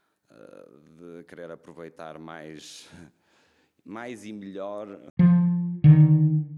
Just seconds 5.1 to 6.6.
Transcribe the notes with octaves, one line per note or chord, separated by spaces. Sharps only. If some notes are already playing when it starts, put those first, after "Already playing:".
F3
D3 D#3